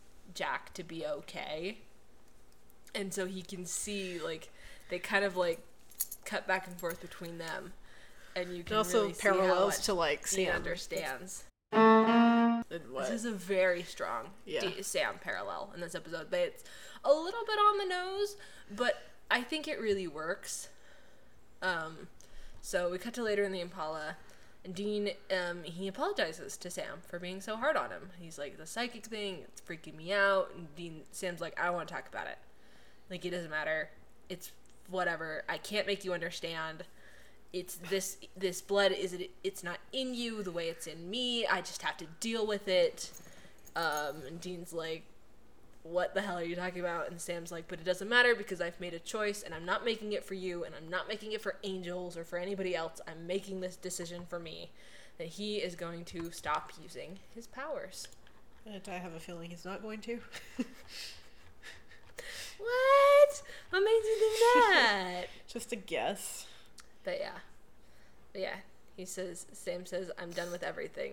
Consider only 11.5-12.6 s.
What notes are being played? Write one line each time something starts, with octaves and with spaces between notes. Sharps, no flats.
A3
A#3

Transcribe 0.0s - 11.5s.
Jack to be okay. And so he can see like they kind of like cut back and forth between them. And you can And also really see parallels to like Sam understands.